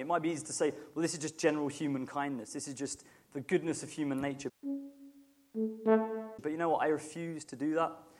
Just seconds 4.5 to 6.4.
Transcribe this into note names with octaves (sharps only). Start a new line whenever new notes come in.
C#4
A3
A3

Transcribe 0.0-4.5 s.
It might be easy to say, well, this is just general human kindness. This is just the goodness of human nature.